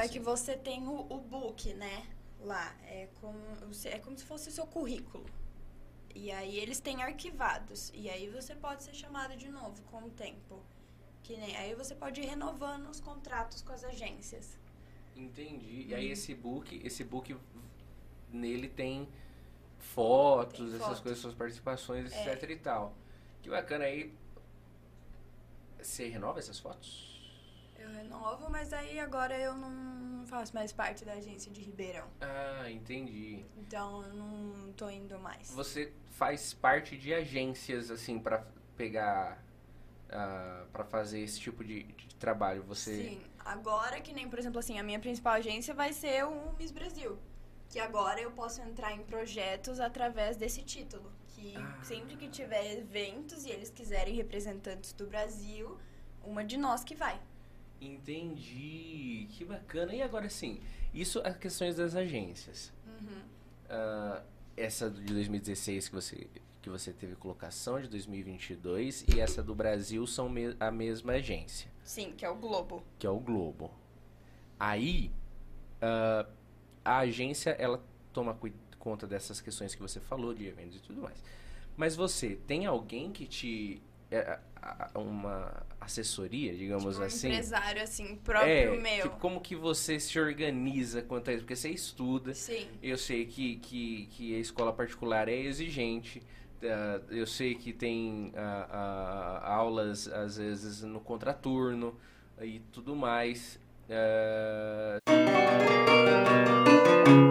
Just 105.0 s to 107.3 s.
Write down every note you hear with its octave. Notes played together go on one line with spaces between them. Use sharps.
B2 D#4
G3
F#4
B2
G#4
A#3
B2 A#4
G3
B2
A#3
D4 B4
F3
C#3